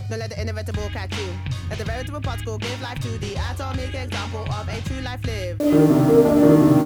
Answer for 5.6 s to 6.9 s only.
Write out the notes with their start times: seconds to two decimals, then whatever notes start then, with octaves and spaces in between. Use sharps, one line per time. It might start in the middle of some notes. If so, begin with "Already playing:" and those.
Already playing: D4
5.72 D#3
5.90 C3
6.08 A#3
6.25 D4
6.43 D#3
6.61 C3